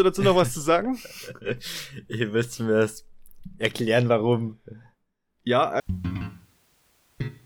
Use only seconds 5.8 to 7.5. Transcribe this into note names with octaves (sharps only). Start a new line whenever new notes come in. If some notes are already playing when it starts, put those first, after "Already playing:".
F#2
F2 G#2
F#2
F2 G#2
A#2 C#3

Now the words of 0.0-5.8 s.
dazu noch was zu sagen? Ihr müsst mir das erklären, warum. Ja,